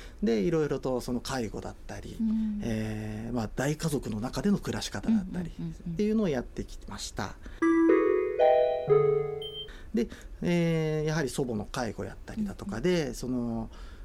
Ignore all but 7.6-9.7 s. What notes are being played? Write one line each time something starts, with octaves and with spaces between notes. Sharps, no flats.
E4 D6 B6
F#4 G#4 A4 B4
B4 D#5 E5 G5
D3 G#4 A4
G7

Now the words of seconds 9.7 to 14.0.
で、えーやはり祖母の介護やったりだとかで、その